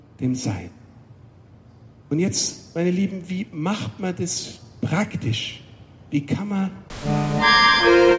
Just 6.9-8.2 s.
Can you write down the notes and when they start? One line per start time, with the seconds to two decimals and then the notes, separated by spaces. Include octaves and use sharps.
7.02 D3 G#3
7.40 A#5 C6 D6 G6 G#6
7.82 F4 A#4 C5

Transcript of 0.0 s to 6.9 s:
dem Sein. Und jetzt, meine Lieben, wie macht man das praktisch? Wie kann man